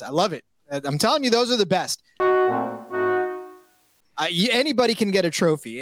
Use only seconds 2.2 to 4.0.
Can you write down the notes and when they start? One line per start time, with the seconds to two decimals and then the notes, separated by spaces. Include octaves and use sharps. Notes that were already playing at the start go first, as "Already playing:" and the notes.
Already playing: D#4 F#4
2.46 A#2 A3 C4
2.90 A2 A3 C4 D#4 F#4